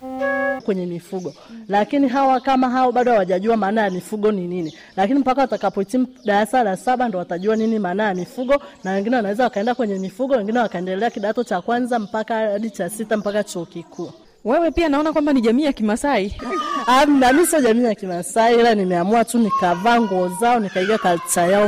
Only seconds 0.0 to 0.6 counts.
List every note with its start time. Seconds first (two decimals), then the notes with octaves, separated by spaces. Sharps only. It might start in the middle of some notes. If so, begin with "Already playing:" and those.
Already playing: C4
0.20 C#5